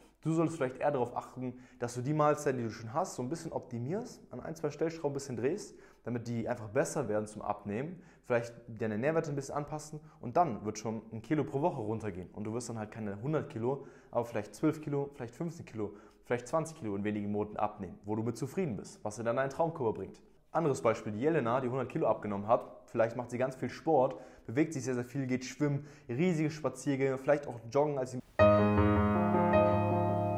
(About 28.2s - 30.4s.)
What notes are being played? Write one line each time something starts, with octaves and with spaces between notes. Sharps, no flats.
G#2 D#5
G#3
G#2
G#2
F3
F3
G#2 D#5
G#2
F3
F3